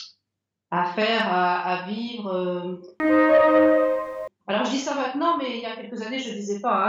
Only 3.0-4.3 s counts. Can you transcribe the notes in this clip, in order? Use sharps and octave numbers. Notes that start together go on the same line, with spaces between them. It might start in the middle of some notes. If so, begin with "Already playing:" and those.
Already playing: D#4 D#5
C5
C#5
C5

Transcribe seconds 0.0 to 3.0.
à faire à, à vivre euh.